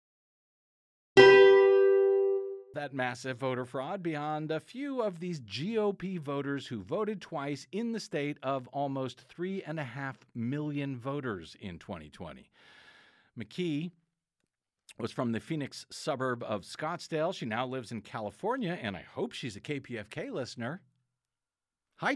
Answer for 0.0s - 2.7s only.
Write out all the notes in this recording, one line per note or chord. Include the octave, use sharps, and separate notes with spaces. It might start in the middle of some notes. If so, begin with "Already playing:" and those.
G4 B4